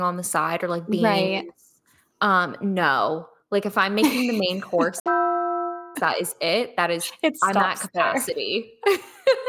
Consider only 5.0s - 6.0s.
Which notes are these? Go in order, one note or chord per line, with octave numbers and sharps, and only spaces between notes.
F4 F5 B5 E6 G6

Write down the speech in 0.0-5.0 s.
on the side or like beans. Right. Um, no. Like if I'm making the main course,